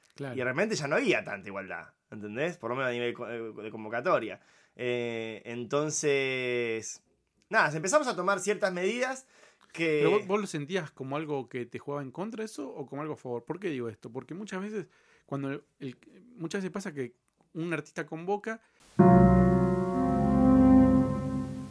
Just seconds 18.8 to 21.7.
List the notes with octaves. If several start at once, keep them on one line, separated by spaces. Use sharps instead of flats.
C2 F#3 F4
G1 C#2 C4